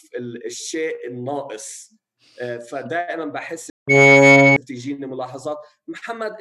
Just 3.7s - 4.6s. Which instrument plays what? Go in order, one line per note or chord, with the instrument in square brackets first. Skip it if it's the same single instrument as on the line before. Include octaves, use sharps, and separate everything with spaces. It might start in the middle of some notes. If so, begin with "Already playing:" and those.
[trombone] C#3 [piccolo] C#7